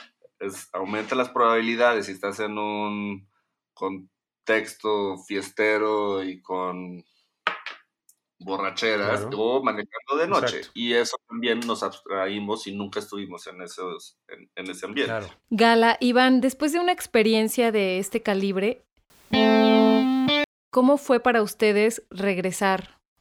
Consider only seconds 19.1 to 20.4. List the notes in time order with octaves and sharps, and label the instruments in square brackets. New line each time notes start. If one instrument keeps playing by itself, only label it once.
[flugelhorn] A3 [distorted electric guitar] C4
[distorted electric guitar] D4